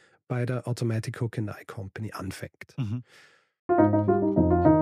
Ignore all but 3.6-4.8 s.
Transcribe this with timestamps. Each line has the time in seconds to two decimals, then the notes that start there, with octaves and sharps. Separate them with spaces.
3.69 F4
3.78 G#2 D#4
3.93 D#4
4.08 G3 F4
4.22 D#4
4.36 F2 D#4
4.50 F4
4.65 D#3 D#4